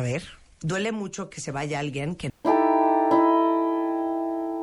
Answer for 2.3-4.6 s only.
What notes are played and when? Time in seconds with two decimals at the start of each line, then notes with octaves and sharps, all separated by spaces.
2.45 D#4 E4 G4 A4
3.11 E4 D#5